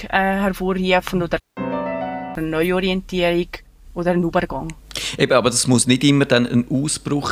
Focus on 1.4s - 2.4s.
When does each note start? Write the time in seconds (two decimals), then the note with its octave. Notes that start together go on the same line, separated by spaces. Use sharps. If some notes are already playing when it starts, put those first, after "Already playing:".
1.57 C3 F#3 B3 C5
1.72 D5
1.86 E5
2.01 F#5